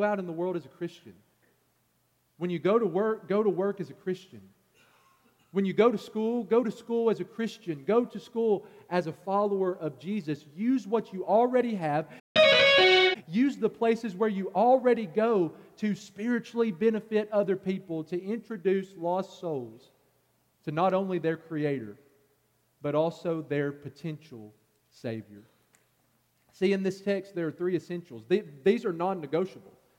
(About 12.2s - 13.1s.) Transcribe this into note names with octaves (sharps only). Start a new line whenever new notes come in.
D#5
C#5
B4
C#5
F#4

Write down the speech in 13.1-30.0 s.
Use the places where you already go to spiritually benefit other people, to introduce lost souls to not only their Creator, but also their potential Savior. See, in this text, there are three essentials. These are non negotiable.